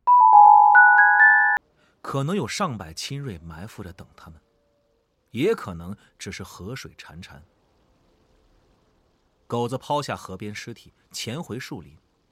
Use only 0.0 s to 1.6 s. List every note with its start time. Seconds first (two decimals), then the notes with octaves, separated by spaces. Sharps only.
0.07 B5
0.20 A5
0.33 G#5
0.46 A5
0.75 F#6
0.98 G#6
1.20 A6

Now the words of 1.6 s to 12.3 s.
可能有上百亲锐埋伏着等他们，也可能只是河水潺潺。狗子抛下河边尸体，潜回树林，